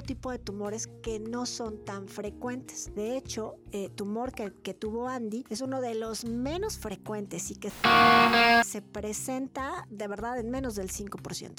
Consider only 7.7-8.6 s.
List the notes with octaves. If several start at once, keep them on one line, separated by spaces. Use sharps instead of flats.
A#3 F#4
A#3